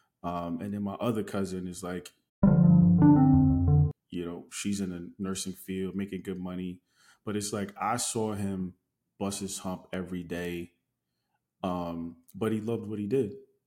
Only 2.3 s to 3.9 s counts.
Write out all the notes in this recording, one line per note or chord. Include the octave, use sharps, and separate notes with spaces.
G3
D3 F3
G2
G2
D3 D4
D3 C4
F2
F2
D3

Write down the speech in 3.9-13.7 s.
you know, she's in the nursing field, making good money. But it's like I saw him bust his hump every day. Um, but he loved what he did.